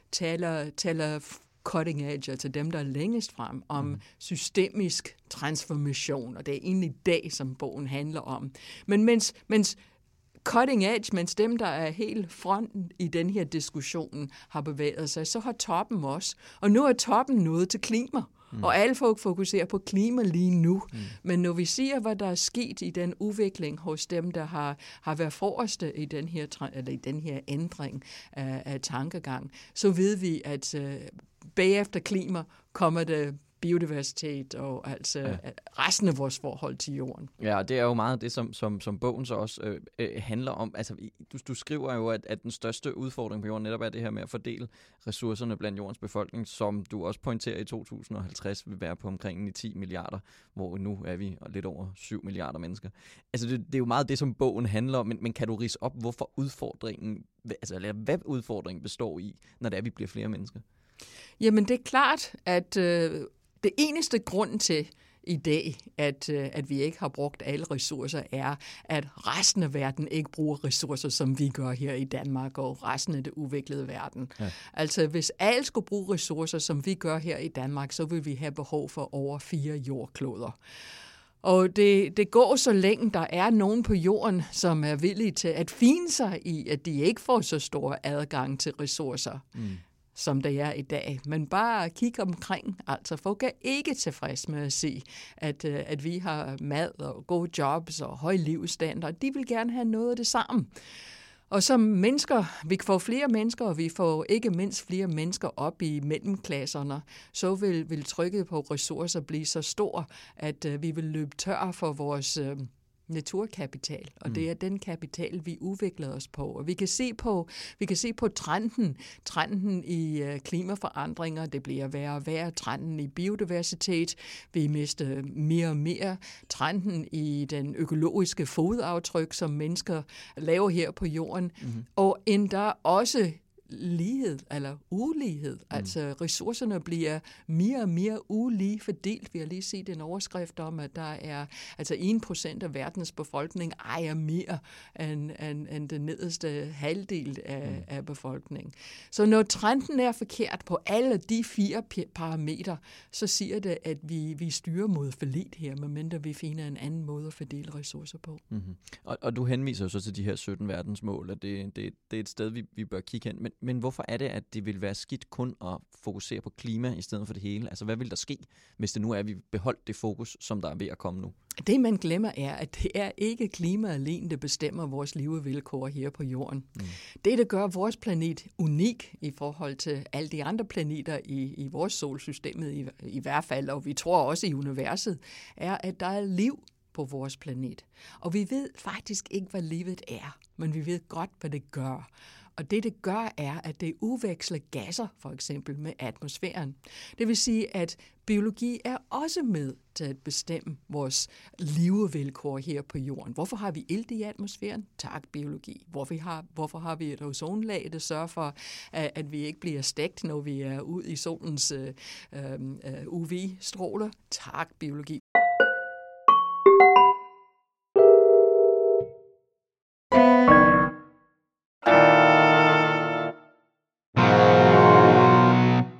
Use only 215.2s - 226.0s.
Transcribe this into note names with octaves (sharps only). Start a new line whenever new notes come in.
F5
C5
C#6
G4
F#5
B5
G4 G#4 A#4 B4 E5
B3 C5 E5 F5 B5
F#1 D#3 D5 C#6 G#6
A#2 D#3 E3 A4 F6
G#2 B2 E3 F#3 F4 F#4 A#4 C5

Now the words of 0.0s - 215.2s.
taler, taler cutting edge, altså dem, der er længest frem, om mm. systemisk transformation, og det er egentlig det, som bogen handler om. Men mens, mens cutting edge, mens dem, der er helt front i den her diskussion, har bevæget sig, så har toppen også. Og nu er toppen nået til klima. Mm. Og alle folk fokuserer på klima lige nu. Mm. Men når vi siger, hvad der er sket i den udvikling hos dem, der har, har været forreste i den her, eller i den her ændring af, af tankegang, så ved vi, at uh, bagefter klima kommer det biodiversitet og altså ja. resten af vores forhold til jorden. Ja, det er jo meget det, som, som, som bogen så også øh, øh, handler om. Altså, du, du skriver jo, at, at den største udfordring på jorden netop er det her med at fordele ressourcerne blandt jordens befolkning, som du også pointerer i 2050 vil være på omkring 10 milliarder, hvor nu er vi lidt over 7 milliarder mennesker. Altså, det, det er jo meget det, som bogen handler om, men, men kan du rise op, hvorfor udfordringen, altså, eller hvad udfordringen består i, når det er, vi bliver flere mennesker? Jamen, det er klart, at øh, det eneste grund til i dag, at, øh, at vi ikke har brugt alle ressourcer, er, at resten af verden ikke bruger ressourcer, som vi gør her i Danmark og resten af det udviklede verden. Ja. Altså, hvis alle skulle bruge ressourcer, som vi gør her i Danmark, så vil vi have behov for over fire jordkloder. Og det, det går så længe, der er nogen på jorden, som er villige til at fine sig i, at de ikke får så stor adgang til ressourcer, mm som det er i dag. Men bare kig omkring. Altså, folk er ikke tilfreds med at se, at, øh, at vi har mad og gode jobs og høj livsstandard. De vil gerne have noget af det samme. Og som mennesker, vi får flere mennesker, og vi får ikke mindst flere mennesker op i mellemklasserne, så vil, vil trykket på ressourcer blive så stor, at øh, vi vil løbe tør for vores øh, naturkapital, og mm. det er den kapital, vi udvikler os på. Og vi kan se på, vi kan se på trenden, trenden i uh, klimaforandringer, det bliver værre og værre, trenden i biodiversitet, vi mister mere og mere, trenden i den økologiske fodaftryk, som mennesker laver her på jorden, mm. og endda også lighed eller ulighed. Mm. Altså ressourcerne bliver mere og mere ulige fordelt. Vi har lige set en overskrift om, at der er altså 1% af verdens befolkning ejer mere end, end, end den nederste halvdel af, mm. af befolkningen. Så når trenden er forkert på alle de fire parametre, så siger det, at vi, vi styrer mod forlit her, medmindre vi finder en anden måde at fordele ressourcer på. Mm-hmm. Og, og du henviser jo så til de her 17 verdensmål, at det, det, det er et sted, vi, vi bør kigge hen. Men, men hvorfor er det, at det vil være skidt kun at fokusere på klima i stedet for det hele? Altså, hvad vil der ske, hvis det nu er, at vi beholdt det fokus, som der er ved at komme nu? Det, man glemmer, er, at det er ikke klima alene, der bestemmer vores levevilkår her på jorden. Mm. Det, der gør vores planet unik i forhold til alle de andre planeter i, i vores solsystemet, i, i hvert fald, og vi tror også i universet, er, at der er liv på vores planet. Og vi ved faktisk ikke, hvad livet er, men vi ved godt, hvad det gør. Og det, det gør, er, at det udveksler gasser, for eksempel, med atmosfæren. Det vil sige, at biologi er også med til at bestemme vores levevilkår her på jorden. Hvorfor har vi ilt i atmosfæren? Tak, biologi. Hvorfor har, hvorfor har vi et ozonlag, der sørger for, at, at vi ikke bliver stegt, når vi er ud i solens uh, uh, UV-stråler? Tak, biologi.